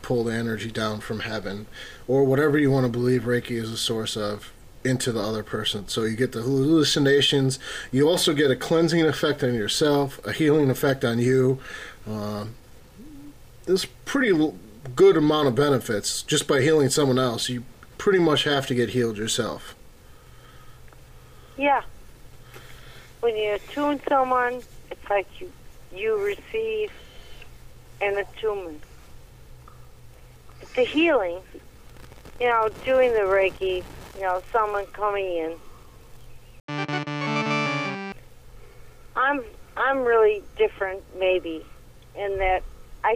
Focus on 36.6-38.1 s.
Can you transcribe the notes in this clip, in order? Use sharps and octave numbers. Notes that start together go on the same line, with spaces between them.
D3
G4
D3 F#4
D3
C#5
A3
D5
D3 D5
C#3
G3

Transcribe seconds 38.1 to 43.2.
I'm I'm really different, maybe, in that I